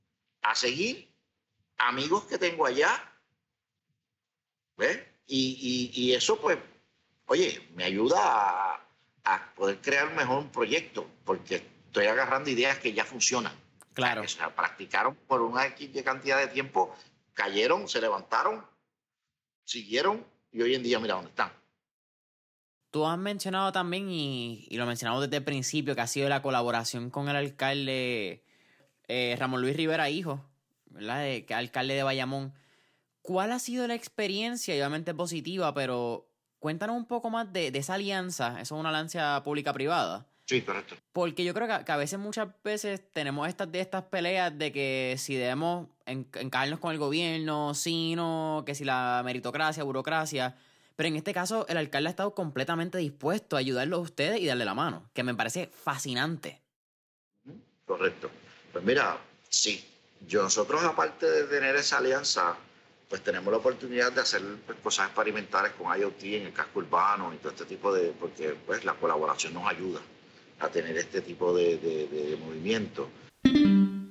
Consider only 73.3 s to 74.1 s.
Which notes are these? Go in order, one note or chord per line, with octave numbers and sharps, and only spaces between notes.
C4
D4
G3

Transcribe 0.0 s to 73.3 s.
a seguir. Amigos que tengo allá, ¿ves? Y, eso, pues, oye, me ayuda a, poder crear un mejor proyecto porque estoy agarrando ideas que ya funcionan. Claro. O sea, practicaron por una X cantidad de tiempo, cayeron, se levantaron, siguieron y hoy en día mira dónde están. Tú has mencionado también, y, lo mencionamos desde el principio, que ha sido la colaboración con el alcalde eh, Ramón Luis Rivera, hijo, ¿verdad? De, que alcalde de Bayamón. ¿Cuál ha sido la experiencia? obviamente positiva, pero cuéntanos un poco más de, esa alianza. Eso es una alianza pública-privada. Sí, correcto. Porque yo creo que, a veces, muchas veces, tenemos estas, de estas peleas de que si debemos encajarnos con el gobierno, si no, que si la meritocracia, burocracia. Pero en este caso, el alcalde ha estado completamente dispuesto a ayudarlos a ustedes y darle la mano, que me parece fascinante. Correcto. Pues mira, sí, yo, nosotros aparte de tener esa alianza, pues tenemos la oportunidad de hacer pues, cosas experimentales con IoT en el casco urbano y todo este tipo de, porque pues la colaboración nos ayuda a tener este tipo de, de movimiento.